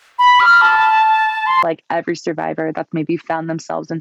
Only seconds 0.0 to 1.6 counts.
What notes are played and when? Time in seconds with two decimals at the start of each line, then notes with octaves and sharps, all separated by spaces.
0.19 B5
0.40 F6
0.62 A5
1.46 C6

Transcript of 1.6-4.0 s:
like every survivor that's maybe found themselves in